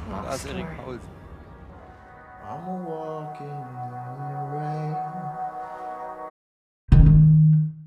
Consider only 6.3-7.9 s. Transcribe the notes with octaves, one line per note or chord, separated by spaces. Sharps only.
D#3
C#4
D#3